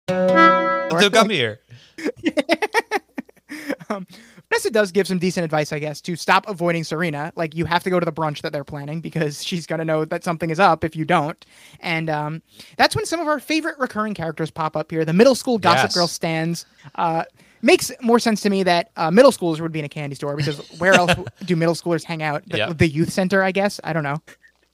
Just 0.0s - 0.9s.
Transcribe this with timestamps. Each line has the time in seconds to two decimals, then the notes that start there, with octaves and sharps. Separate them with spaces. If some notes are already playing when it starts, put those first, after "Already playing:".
0.08 F#3
0.28 B3
0.35 E4